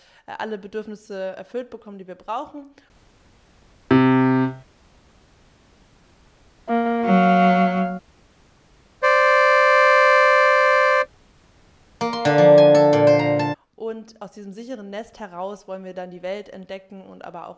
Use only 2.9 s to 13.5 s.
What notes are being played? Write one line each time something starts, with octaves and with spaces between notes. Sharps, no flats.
C3
A#3
F#3 F5
C5 D5
A#3
C6
D3
F3
G#5
A4
A#2
C5
A#5
A5